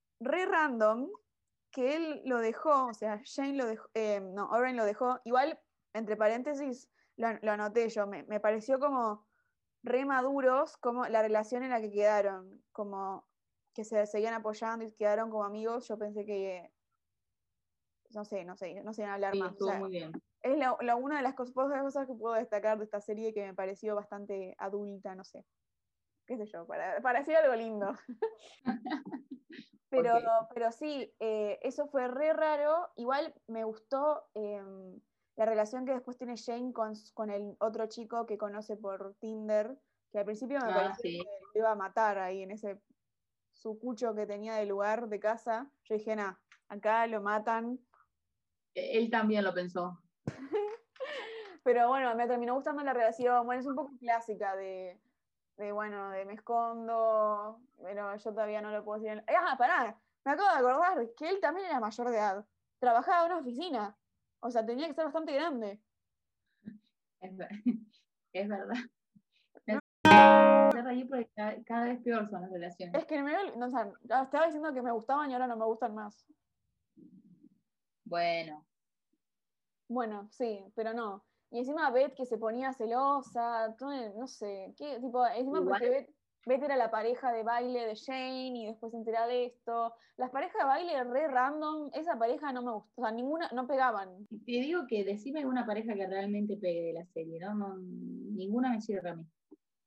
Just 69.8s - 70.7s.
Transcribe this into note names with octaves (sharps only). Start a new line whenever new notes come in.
D#4
G#3
C#4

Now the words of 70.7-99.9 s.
hace reír porque cada, cada vez peor son las relaciones. Es que me, no, o sea, estaba diciendo que me gustaban y ahora no me gustan más. Bueno, Bueno, sí, pero no. Y encima Beth que se ponía celosa, no sé, qué tipo, encima Igual- porque Beth, Beth era la pareja de baile de Shane y después se entera de esto. Las parejas de baile re random, esa pareja no me gustó, o sea, ninguna, no pegaban. te digo que decime alguna pareja que realmente pegue de la serie, ¿no? No, ninguna me sirve a mí.